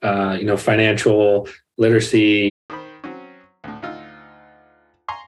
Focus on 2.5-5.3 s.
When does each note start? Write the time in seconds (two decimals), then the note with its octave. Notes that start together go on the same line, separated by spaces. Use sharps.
2.70 D#3 C5 B5
3.04 F#3 C4 C#4
3.64 D2 A2
3.82 D2 D#4 F4 E6
5.08 G#5 A#5 C6 C#6